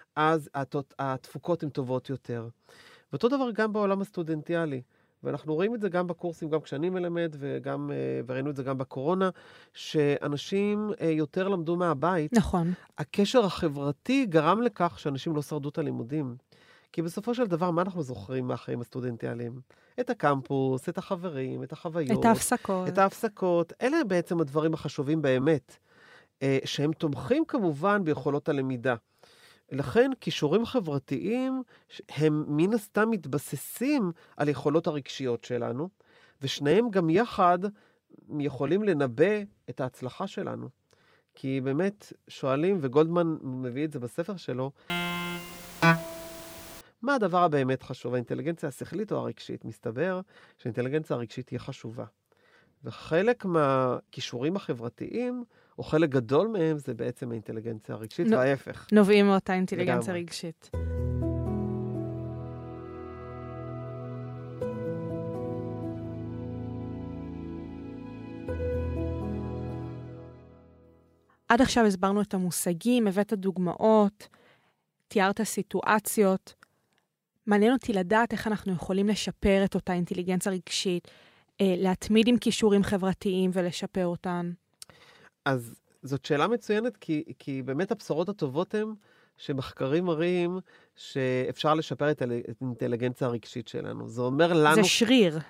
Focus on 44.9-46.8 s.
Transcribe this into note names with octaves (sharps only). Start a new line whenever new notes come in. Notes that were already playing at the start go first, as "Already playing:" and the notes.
Already playing: F3
E3